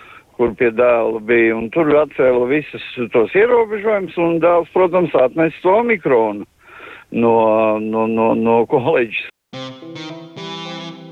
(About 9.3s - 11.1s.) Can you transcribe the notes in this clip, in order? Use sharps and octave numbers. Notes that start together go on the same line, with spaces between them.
C3 C4
E3
D#3
E4
E3 G3
C4
E3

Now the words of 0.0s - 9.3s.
kur pie dēla bija, un tur atcēla visus tos ierobežojumus, un dēls, protams, atnesa to mikronu no, no, no, no koledžas.